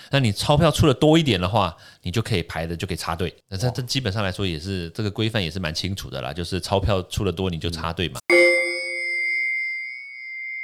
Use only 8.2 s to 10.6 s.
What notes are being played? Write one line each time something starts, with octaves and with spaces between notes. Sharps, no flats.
F4 C5 C7 C#7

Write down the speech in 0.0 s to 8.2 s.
那你钞票出的多一点的话，你就可以排的就可以插队，那这这基本上来说也是这个规范也是蛮清楚的啦，就是钞票出的多你就插队嘛。